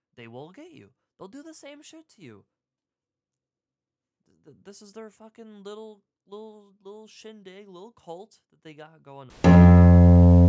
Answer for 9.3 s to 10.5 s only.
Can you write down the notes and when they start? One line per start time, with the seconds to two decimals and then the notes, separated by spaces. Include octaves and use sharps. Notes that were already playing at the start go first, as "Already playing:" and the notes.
9.44 F2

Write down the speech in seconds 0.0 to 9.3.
they will get you. They'll do the same shit to you. Th- This is their fucking little little little shindig, little cult that they got going